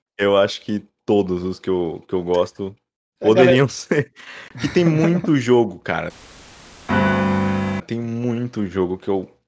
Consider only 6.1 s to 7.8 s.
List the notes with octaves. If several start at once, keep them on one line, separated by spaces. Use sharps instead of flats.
D2 G2 C4 F#6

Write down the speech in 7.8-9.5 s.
Tem muito jogo que eu